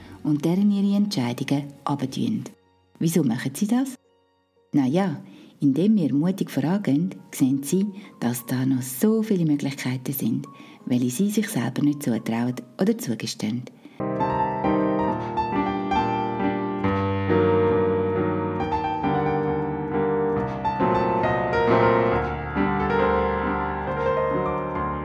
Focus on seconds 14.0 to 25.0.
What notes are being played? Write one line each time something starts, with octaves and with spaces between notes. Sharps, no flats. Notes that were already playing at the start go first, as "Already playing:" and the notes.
Already playing: C3 D#3 G3 C4 D#4
C3 A5
A#5
A5
D#3 G3 C4 D#4 G5
A#5
A#2 A5
A5
G3 D4
G5
G5
A#2 A5
G3 D4
G2
D#3 F#3 A#3
G2
D#3 F#3 A#3
D#2 G5
A5
G5
D3 G3 A#3 G5
F#5
G5
D#2
D3 G3 A#3
C2
A5
A#2 F#3 A3 C4
A5
C2 D#5
A#4
A#2 F#3 A3 C4
A#4
D2
D3 G3 D4
A4
A#4
D2 C5
D3 G3 D4
D2 C5
A#4
C5
D#5
D3 F#3
D6
D2 C6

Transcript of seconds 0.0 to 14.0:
und deren ihre Entscheidungen abtun. Wieso machen sie das? Naja, indem wir mutig vorangehen, sehen sie, dass da noch so viele Möglichkeiten sind, weil sie sich selber nicht zutrauen oder zugestehen.